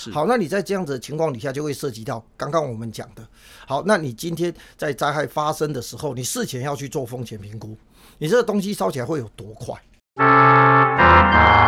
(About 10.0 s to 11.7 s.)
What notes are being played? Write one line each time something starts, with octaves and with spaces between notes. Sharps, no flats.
C3 C#4 A4
E2 E3 G3 F4 C5 A#5
D#2 G#2 C6 G6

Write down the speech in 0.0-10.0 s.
好，那你在这样子的情况底下，就会涉及到刚刚我们讲的。好，那你今天在灾害发生的时候，你事前要去做风险评估，你这个东西烧起来会有多快？